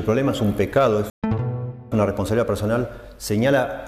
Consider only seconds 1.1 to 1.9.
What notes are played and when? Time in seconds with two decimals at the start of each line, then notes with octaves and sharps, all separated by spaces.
1.24 A3
1.31 A2
1.39 B2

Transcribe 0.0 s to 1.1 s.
problema es un pecado, es